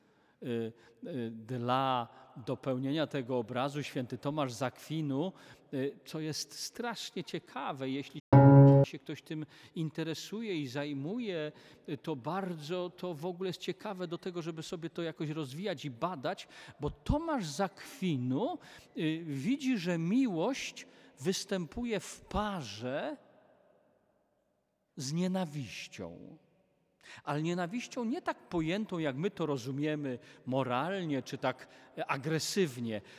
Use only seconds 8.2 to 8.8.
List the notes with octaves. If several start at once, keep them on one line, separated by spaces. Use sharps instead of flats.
C#3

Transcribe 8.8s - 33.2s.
się ktoś tym interesuje i zajmuje, to bardzo to w ogóle jest ciekawe do tego, żeby sobie to jakoś rozwijać i badać, bo Tomasz Zakwinu widzi, że miłość występuje w parze z nienawiścią. Ale nienawiścią nie tak pojętą, jak my to rozumiemy moralnie czy tak agresywnie,